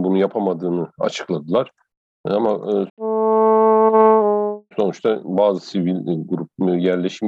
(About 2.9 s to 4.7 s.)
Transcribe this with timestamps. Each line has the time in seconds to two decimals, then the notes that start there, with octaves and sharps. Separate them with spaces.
3.00 A3
3.91 A3
4.22 G#3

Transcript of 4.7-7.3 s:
sonuçta bazı sivil grup yerleşim